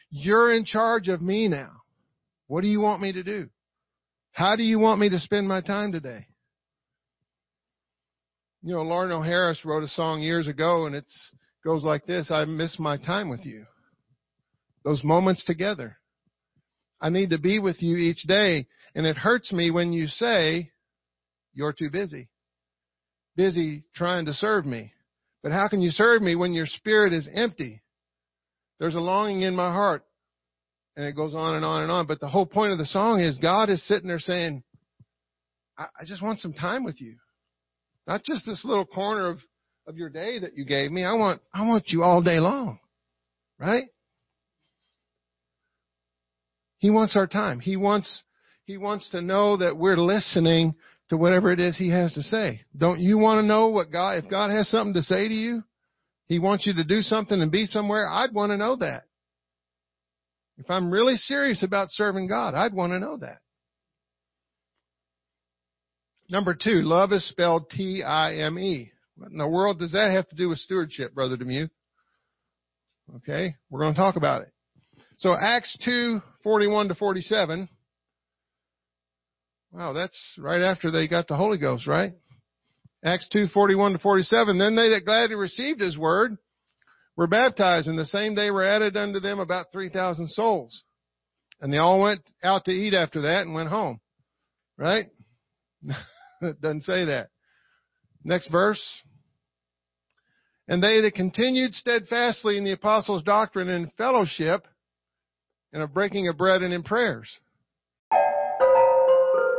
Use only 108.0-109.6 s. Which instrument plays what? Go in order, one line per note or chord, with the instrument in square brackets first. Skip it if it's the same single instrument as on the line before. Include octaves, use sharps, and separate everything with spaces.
[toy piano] D5 E5 F#5 G5 A5
C5 C#5 F5 B5 D#6
C5 F5 A5 A#5
C5 C6
A4 B4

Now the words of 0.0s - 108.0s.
You're in charge of me now. What do you want me to do? How do you want me to spend my time today? You know, Larnelle Harris wrote a song years ago and it goes like this, I miss my time with you. Those moments together. I need to be with you each day. And it hurts me when you say, you're too busy. Busy trying to serve me. But how can you serve me when your spirit is empty? There's a longing in my heart. And it goes on and on and on. But the whole point of the song is God is sitting there saying, I, I just want some time with you. Not just this little corner of, of your day that you gave me. I want, I want you all day long. Right? He wants our time. He wants, he wants to know that we're listening to whatever it is he has to say. Don't you want to know what God, if God has something to say to you, he wants you to do something and be somewhere, I'd want to know that. If I'm really serious about serving God, I'd want to know that. Number two, love is spelled T-I-M-E. What in the world does that have to do with stewardship, Brother Demuth? Okay, we're going to talk about it. So Acts 2, 41 to 47. Wow, that's right after they got the Holy Ghost, right? Acts 2, 41 to 47. Then they that gladly received his word were baptized, and the same day were added unto them about 3,000 souls. And they all went out to eat after that and went home. Right? it doesn't say that. Next verse. And they that continued steadfastly in the apostles' doctrine and fellowship, and of breaking of bread and in prayers.